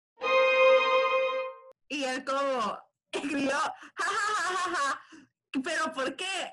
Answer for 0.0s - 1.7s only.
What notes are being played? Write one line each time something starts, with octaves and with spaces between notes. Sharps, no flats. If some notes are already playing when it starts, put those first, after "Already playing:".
A#4 C5 C6 D#6